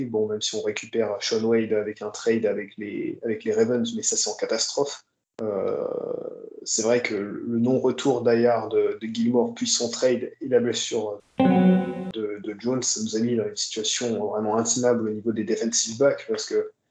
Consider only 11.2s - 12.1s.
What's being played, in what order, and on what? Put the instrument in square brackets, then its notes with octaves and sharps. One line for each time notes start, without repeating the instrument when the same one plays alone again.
[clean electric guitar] C4
F#3
B3
F#3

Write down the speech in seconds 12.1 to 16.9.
de, Jones, ça nous a mis dans une situation vraiment intenable au niveau des defensive backs parce que